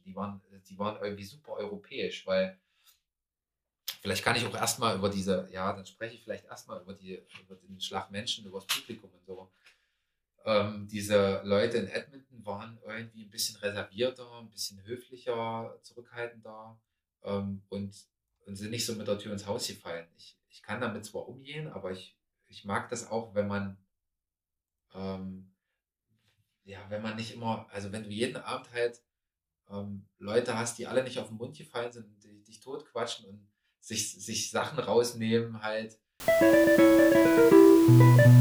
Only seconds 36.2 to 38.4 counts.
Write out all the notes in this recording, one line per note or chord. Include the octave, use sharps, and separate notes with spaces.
E5
E4 C#5
D5
D5
E4 C#5
D5
E4 C#5
B4
A#4
E4 G4
B2
B4
D5
B2